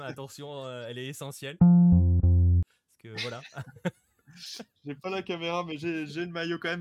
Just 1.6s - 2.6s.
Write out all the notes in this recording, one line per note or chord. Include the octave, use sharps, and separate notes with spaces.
F3
F2
F2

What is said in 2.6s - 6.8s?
Parce que voilà. j'ai pas la caméra, mais j'ai le maillot quand même.